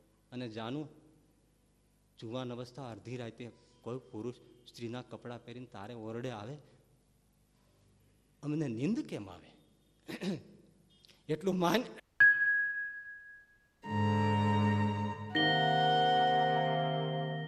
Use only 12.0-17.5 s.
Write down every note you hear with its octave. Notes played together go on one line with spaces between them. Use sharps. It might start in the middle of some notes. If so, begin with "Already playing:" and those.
G#6
G#2 D3 A#5
C3 D#3 A#3 F#5 A#6 G7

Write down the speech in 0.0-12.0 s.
અને જાનું, જુવાન અવસ્થા અડધી રાતે કોઈ પુરુષ સ્ત્રીના કપડાં પહેરીને તારે ઓરડે આવે. અમને નિંદ કેમ આવે? એટલું માન